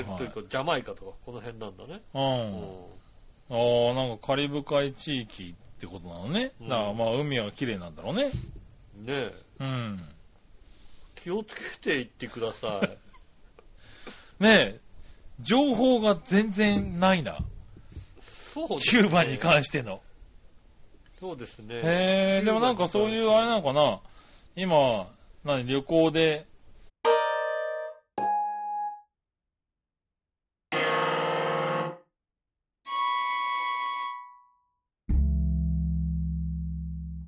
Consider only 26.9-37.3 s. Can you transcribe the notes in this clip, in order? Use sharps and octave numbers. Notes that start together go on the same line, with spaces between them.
A#4 C5 D5 D#5
G#5
D#3 F3
B5 C#6
C#2 E3